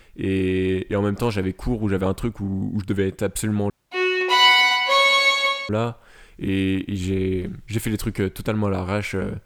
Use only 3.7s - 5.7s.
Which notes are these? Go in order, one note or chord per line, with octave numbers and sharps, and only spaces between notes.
F#4
F#5 B5
C#5 C#6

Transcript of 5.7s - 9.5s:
là et, j'ai fait les trucs totalement à l'arrache